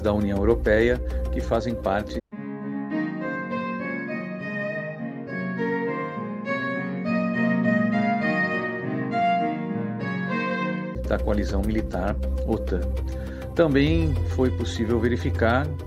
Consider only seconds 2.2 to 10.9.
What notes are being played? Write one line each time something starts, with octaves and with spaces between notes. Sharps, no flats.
C#3 G#3
C#3 G#3
D#3 F#3 A#3 D#4
C#3 F#3 A#3 C5
A#2 F#3 A#3 C5
C#3 F3 G#3 C#5
D#3 F#3 A#3 D#5
C#3 F3 G#3 D#5
D#3 G#3
C#3 F3 A#3
C3 F#3 A#3 C#5
C#3 F#3 A#3 A#4
D#3 F#3 A#3 C5
A#2 G#3
C3 F#3 A#3 C#5
C#3 F#3 A#3
A#2 F#3 A#3 D#5
C3 F#3 A#3 D#5
A#2 G#3 D#5
C#3 G#3 F5
D#3 F#3 A#3 D#5
A#2 F#3 A#3
C3 D#3 G#3
C3 F#3 A#3 F5
D#3 F#3 A#3
A#2 G#3
C#3 F#3 A#3 C#5
D#3 F#3 A#3 C5
D#3 F#3 A#3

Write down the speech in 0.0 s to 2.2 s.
da União Europeia que fazem parte